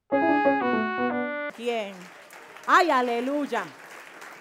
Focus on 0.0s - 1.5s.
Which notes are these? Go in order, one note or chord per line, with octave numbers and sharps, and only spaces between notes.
C#4 G#4
E4
D4
C#4
B3 F#4
A3
B3
B3 D4